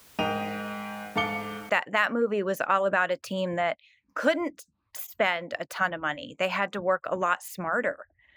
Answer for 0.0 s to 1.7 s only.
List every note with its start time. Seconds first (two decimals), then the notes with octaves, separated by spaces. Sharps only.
0.19 G#2 A#4 D#5 G5 D#7 F7
1.16 G#2 A4 F5 D6 C#7 G7